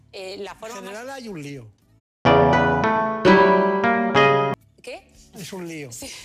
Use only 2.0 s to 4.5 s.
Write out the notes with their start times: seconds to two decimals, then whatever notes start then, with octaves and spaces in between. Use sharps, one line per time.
2.25 E2 C#3 D5
2.53 B4
2.84 A3
3.25 F#3 G3 E4
3.84 A#3
4.15 C#3 G#4 D#5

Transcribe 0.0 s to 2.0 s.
eh, la forma En general más... hay un lío,